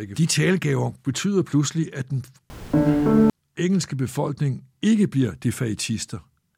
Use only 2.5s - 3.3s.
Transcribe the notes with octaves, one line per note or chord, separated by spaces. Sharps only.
D3
A3